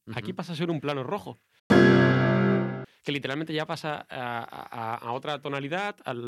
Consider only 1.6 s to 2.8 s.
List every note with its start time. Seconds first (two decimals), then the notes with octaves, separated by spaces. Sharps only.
1.70 G1 C3 F4 G#6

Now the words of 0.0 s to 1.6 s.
Aquí pasa a ser un plano rojo